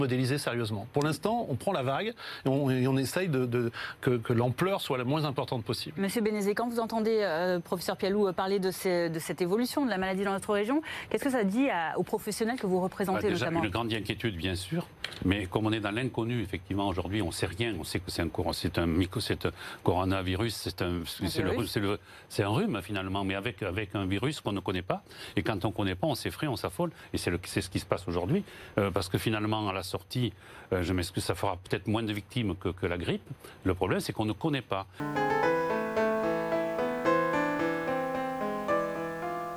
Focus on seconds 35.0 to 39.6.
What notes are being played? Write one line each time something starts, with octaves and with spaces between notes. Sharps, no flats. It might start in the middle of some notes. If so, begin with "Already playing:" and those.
Already playing: D3 G#3
C4 G#4
A4
E3 B4
A3
A3
E3
E4
B3
E3 C5
D4
E3
C4
C4
G#3
E3 D5
E3
F4